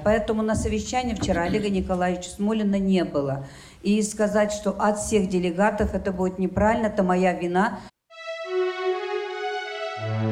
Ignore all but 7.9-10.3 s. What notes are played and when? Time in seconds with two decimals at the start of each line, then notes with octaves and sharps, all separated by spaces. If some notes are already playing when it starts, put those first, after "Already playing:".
8.09 E5
8.42 F#4
8.87 G#4
9.22 F#5
9.63 E5
9.96 A2